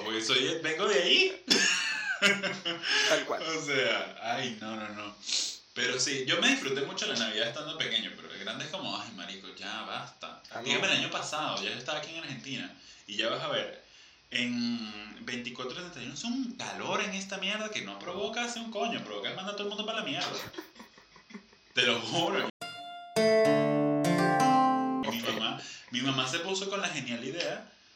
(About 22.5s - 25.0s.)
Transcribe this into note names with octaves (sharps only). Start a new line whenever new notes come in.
F5
A3
D3
F3
G4
C4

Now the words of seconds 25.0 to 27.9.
Y mi mamá, mi mamá se puso con la genial idea